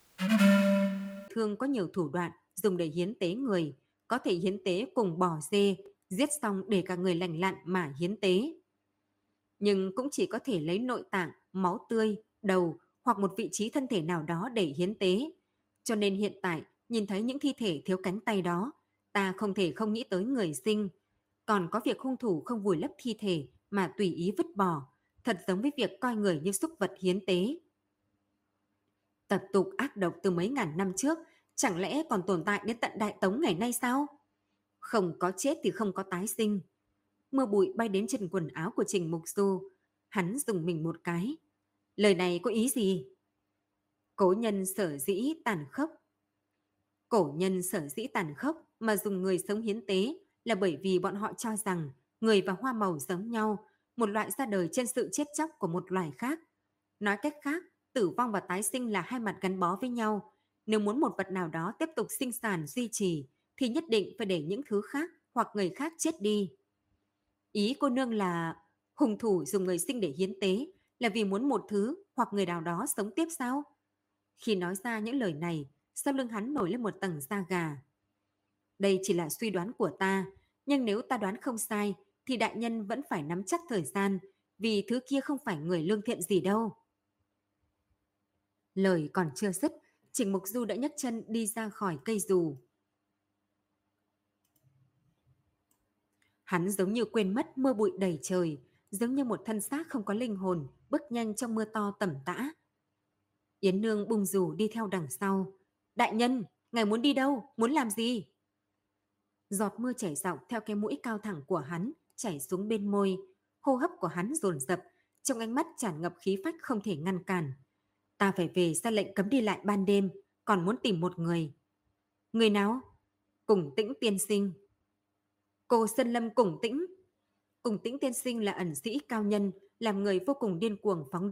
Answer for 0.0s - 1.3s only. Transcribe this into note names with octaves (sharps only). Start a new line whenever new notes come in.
F#3
A3
G3